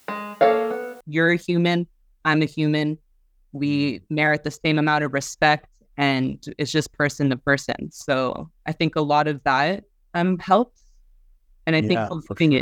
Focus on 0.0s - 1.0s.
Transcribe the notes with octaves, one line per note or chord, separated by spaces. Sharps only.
G#3
A#3 A4 C#5 F5
B3